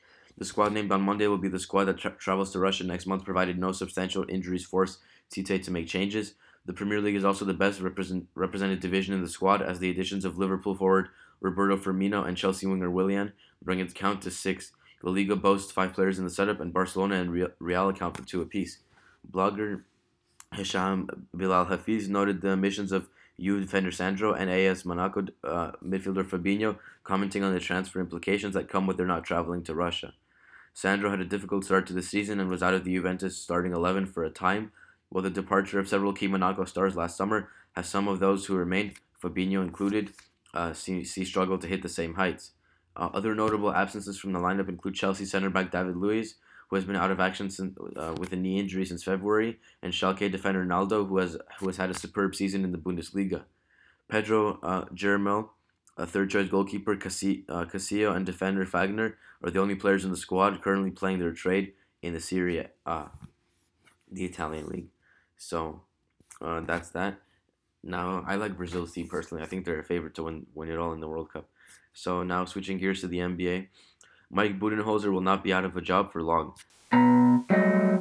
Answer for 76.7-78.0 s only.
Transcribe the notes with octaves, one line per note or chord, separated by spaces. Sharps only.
B2 B3 A#5
F#3 G3 A3 D#5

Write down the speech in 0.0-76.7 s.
The squad named on Monday will be the squad that tra- travels to Russia next month, provided no substantial injuries force Tite to make changes. The Premier League is also the best represent- represented division in the squad, as the additions of Liverpool forward Roberto Firmino and Chelsea winger Willian bring its count to six. La Liga boasts five players in the setup, and Barcelona and Real account for two apiece. Blogger Hisham Bilal Hafiz noted the omissions of U defender Sandro and AS Monaco uh, midfielder Fabinho, commenting on the transfer implications that come with their not traveling to Russia. Sandro had a difficult start to the season and was out of the Juventus starting 11 for a time, while the departure of several key Monaco stars last summer has some of those who remained, Fabinho included, uh, see, see struggle to hit the same heights. Uh, other notable absences from the lineup include Chelsea center back David Luiz, who has been out of action since, uh, with a knee injury since February, and Schalke defender Naldo, who has who has had a superb season in the Bundesliga. Pedro uh, A third choice goalkeeper uh, Casillo and defender Fagner are the only players in the squad currently playing their trade in the Serie A, the Italian league. So uh, that's that. Now I like Brazil's team personally. I think they're a favorite to win win it all in the World Cup. So now switching gears to the NBA, Mike Budenholzer will not be out of a job for long.